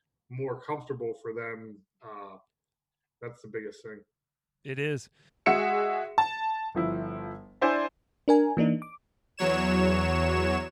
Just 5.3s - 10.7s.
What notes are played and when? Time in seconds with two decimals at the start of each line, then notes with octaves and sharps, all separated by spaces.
5.46 G#3 F#4 G#4 E5 C#7 E7
6.18 A5
6.75 G1 F3 E4
7.61 D4 E4 C5 D5 G#5
8.28 D4 A#4 G#5
8.57 E3 A#3 D4 D#4
8.82 D6
9.37 E2 F#3 C#5 E7